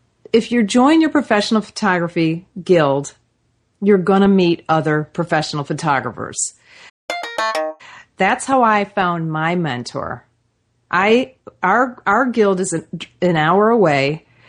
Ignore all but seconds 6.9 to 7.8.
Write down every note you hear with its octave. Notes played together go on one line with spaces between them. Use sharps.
F5
A#4
A3
D#3